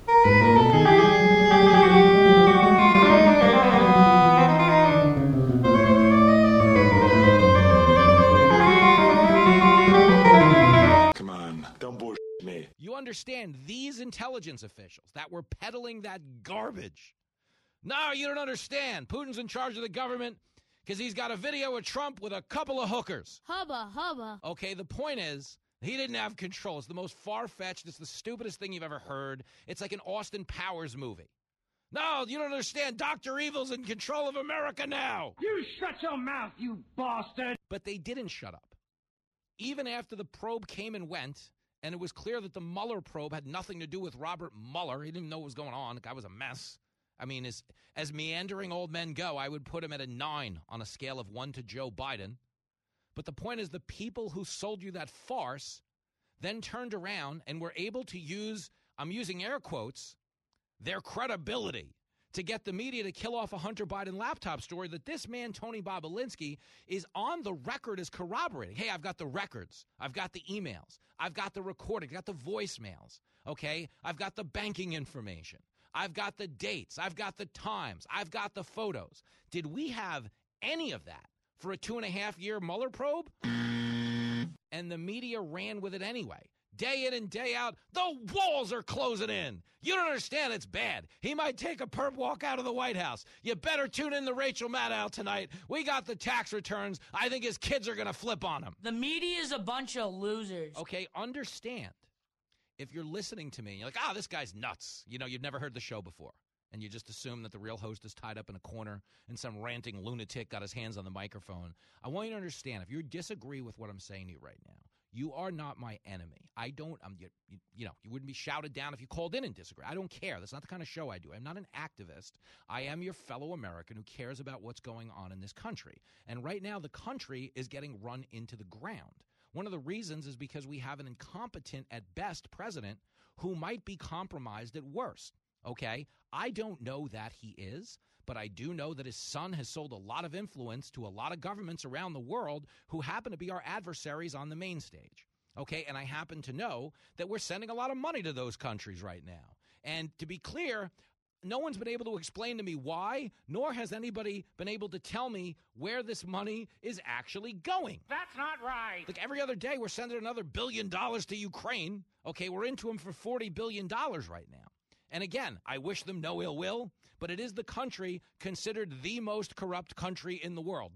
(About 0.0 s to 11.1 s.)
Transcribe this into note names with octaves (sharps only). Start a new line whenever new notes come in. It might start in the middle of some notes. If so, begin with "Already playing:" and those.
A#4
G#2 B4
A#2 A#4
B2 A4
D#3 G#4
E3 G4
G3 G#4
F#3
G3
G3
G3 G4
G3
G#4
F#3 G4
F3 F#4
F#3 G4
G3
G#3
F#3
F3
G3 F#4
G#3 F#4
G#3 F4
G3 F4
D4
G#3 D#4
G#3
D4
G3 A#3
C4
B3
A#3
G3 B3
F#3
F#3
F3
E3
C4
D#4
F4
D#4
D4
D#3
D3
C#3
C3
B2
A#2 C5
A2 C#5
A2 C5
C#5
D5
D#5
D5
A2 C#5
G#2 B4
G2 A#4
G#2 C5
B4
A2
G#2 C5
F#2 C5
F#2 D5
E2 C5
E2 C5
F2 D5
F#2 D5
F2 C5
G2 C5
C#3
F3 G#4
F4
G3 F#4
G3 F4
G3 D#4
D4
G#3 D#4
G3 E4
F4
F#3 F#4
G3 F4
F#4
G3
G#3 G4
F#3 B4
F3 A#4
E4
D#3 F4
C#3 E4
B2 F4
F2 E4
D4
D#4